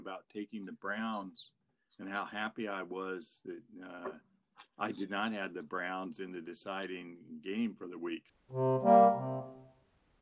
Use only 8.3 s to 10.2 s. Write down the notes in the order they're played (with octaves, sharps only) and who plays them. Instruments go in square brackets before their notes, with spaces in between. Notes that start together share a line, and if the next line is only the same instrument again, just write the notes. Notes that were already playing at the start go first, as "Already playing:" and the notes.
[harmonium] C3
G3 A#3
C3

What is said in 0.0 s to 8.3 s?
about taking the Browns and how happy I was that uh, I did not have the Browns in the deciding game for the week.